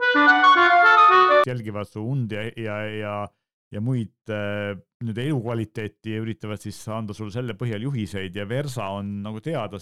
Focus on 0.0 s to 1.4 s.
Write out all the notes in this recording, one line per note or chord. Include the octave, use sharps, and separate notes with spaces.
B4
D4
F#5
C#6
F4
F5
A4
D#6
F#4
D5